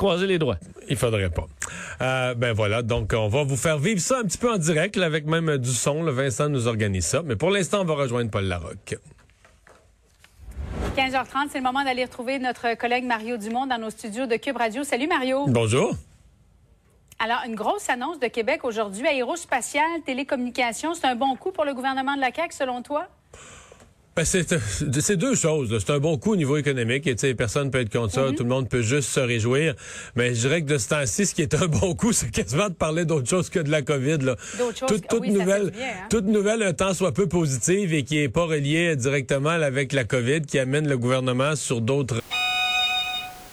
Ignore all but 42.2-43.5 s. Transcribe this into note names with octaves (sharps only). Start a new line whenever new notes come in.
F#5 D#6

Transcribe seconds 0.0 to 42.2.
croiser les doigts. Il faudrait pas. Ben voilà, donc on va vous faire vivre ça un petit peu en direct, là, avec même du son. Là, Vincent nous organise ça. Mais pour l'instant, on va rejoindre Paul Larocque. 15h30, c'est le moment d'aller retrouver notre collègue Mario Dumont dans nos studios de Cube Radio. Salut Mario. Bonjour. Alors, une grosse annonce de Québec aujourd'hui, aérospatiale, télécommunications, c'est un bon coup pour le gouvernement de la CAQ selon toi? Ben, c'est euh, c'est deux choses. C'est un bon coup au niveau économique. Et, personne peut être contre ça. Tout le monde peut juste se réjouir. Mais je dirais que de ce temps-ci, ce qui est un bon coup, c'est quasiment de parler d'autre chose que de la COVID. Là. D'autre chose Toute, toute oui, nouvelle, bien, hein? toute nouvelle un temps soit peu positive et qui est pas reliée directement avec la COVID, qui amène le gouvernement sur d'autres,